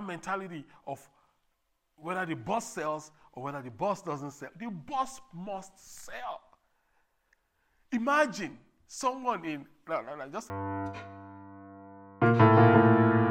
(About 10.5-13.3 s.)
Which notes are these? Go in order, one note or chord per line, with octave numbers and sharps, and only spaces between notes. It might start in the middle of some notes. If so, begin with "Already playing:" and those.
Already playing: G2
A#2 A#3
A2 A3
A#2 A#3
A2 A3